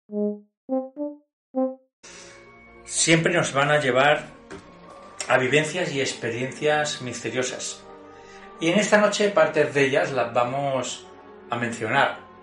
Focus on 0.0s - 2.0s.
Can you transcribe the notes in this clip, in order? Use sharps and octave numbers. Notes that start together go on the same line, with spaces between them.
G#3
C4
D4
C4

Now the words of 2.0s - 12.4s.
siempre nos van a llevar a vivencias y experiencias misteriosas. Y en esta noche partes de ellas las vamos a mencionar.